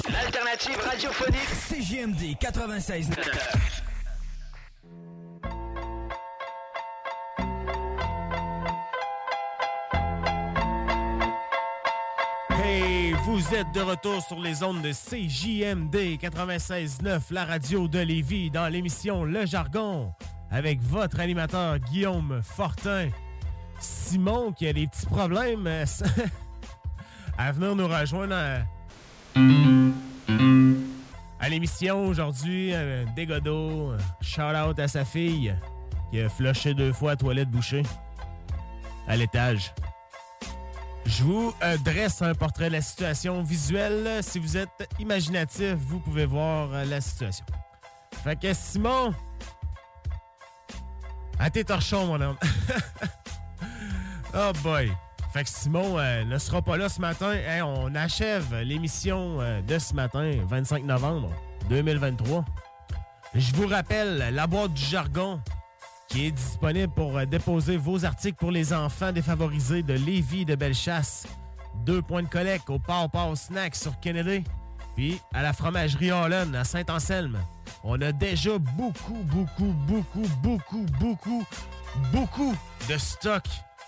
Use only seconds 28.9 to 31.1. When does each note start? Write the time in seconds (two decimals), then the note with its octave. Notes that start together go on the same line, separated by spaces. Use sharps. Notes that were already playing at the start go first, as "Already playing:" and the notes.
29.36 C3
29.50 D3
29.64 C3
30.29 A2
30.39 C3